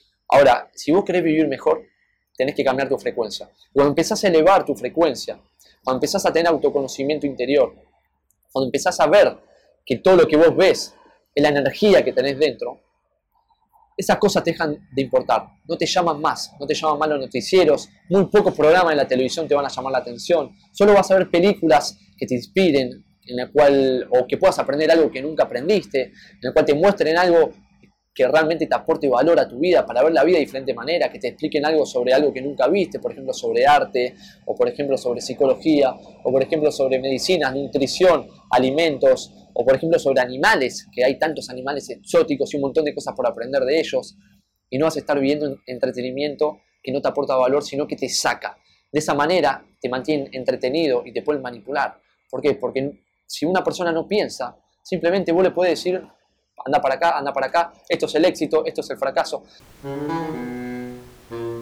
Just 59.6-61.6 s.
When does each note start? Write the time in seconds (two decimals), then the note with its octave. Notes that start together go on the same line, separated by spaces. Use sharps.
59.83 C#3
59.95 D3
60.08 E3
60.20 D#3
60.33 B2
61.31 A#2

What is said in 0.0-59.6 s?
Ahora, si vos querés vivir mejor, tenés que cambiar tu frecuencia. Cuando empezás a elevar tu frecuencia, cuando empezás a tener autoconocimiento interior, cuando empezás a ver que todo lo que vos ves la energía que tenés dentro, esas cosas te dejan de importar, no te llaman más, no te llaman más los noticieros, muy pocos programas en la televisión te van a llamar la atención, solo vas a ver películas que te inspiren, en la cual, o que puedas aprender algo que nunca aprendiste, en el cual te muestren algo que realmente te aporte valor a tu vida, para ver la vida de diferente manera, que te expliquen algo sobre algo que nunca viste, por ejemplo sobre arte, o por ejemplo sobre psicología, o por ejemplo sobre medicina, nutrición, alimentos, o por ejemplo sobre animales, que hay tantos animales exóticos y un montón de cosas por aprender de ellos, y no vas a estar viviendo entretenimiento que no te aporta valor, sino que te saca. De esa manera te mantiene entretenido y te pueden manipular. ¿Por qué? Porque si una persona no piensa, simplemente vos le puedes decir, anda para acá, anda para acá, esto es el éxito, esto es el fracaso.